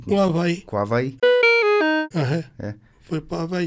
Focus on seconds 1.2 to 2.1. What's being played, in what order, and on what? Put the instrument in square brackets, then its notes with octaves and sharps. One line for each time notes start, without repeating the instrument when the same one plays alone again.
[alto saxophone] B4
A#4
G#4
D#4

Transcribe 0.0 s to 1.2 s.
O Havaí. Com o Havaí.